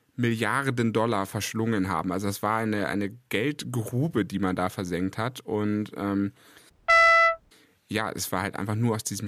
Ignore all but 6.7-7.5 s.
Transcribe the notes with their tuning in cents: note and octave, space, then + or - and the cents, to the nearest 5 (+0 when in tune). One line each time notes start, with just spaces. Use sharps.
E5 +20